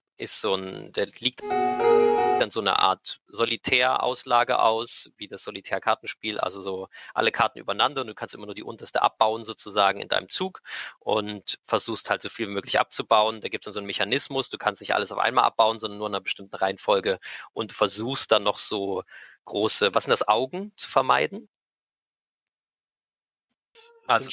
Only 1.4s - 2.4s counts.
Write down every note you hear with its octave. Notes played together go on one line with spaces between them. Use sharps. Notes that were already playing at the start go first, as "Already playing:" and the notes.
Already playing: G#4
F#4
A#4
G#4
F#4